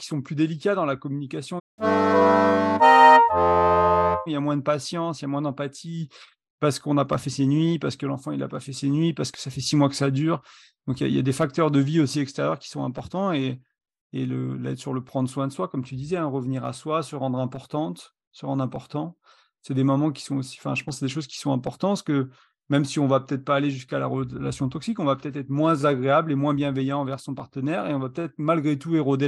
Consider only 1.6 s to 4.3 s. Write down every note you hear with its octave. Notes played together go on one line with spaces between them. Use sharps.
G2 A3
G4 B4
C4 A#4 D#5 A#5
F2 C5 D#5 A5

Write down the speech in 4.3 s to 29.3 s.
Il y a moins de patience, il y a moins d'empathie parce qu'on n'a pas fait ses nuits, parce que l'enfant il n'a pas fait ses nuits, parce que ça fait six mois que ça dure. Donc il y, a, des facteurs de vie aussi extérieurs qui sont importants et et sur le prendre soin de soi, comme tu disais, hein, revenir à soi, se rendre importante, se rendre important. C'est des moments qui sont aussi, enfin, je pense c'est des choses qui sont importantes, parce que même si on va peut-être pas aller jusqu'à la relation toxique, on va peut-être être moins agréable et moins bienveillant envers son partenaire, et on va peut-être malgré tout éroder